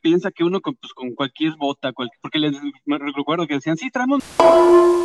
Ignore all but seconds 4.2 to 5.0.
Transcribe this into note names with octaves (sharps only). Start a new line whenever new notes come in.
E4 F4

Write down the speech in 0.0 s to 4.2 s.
piensa que uno con, pues, con cualquier bota, porque les recuerdo que decían, sí, traemos